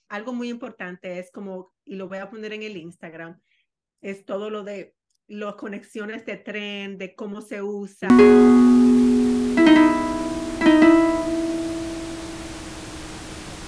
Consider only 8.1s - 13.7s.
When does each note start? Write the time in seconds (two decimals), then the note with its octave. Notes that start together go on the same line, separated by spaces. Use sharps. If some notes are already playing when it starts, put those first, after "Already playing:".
Already playing: B3 F#4
8.19 G#4
9.57 E4
9.66 D#4
9.76 E4
10.61 D#4 E4
10.82 E4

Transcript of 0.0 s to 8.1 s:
Algo muy importante es como, y lo voy a poner en el Instagram, es todo lo de las conexiones de tren, de cómo se usa.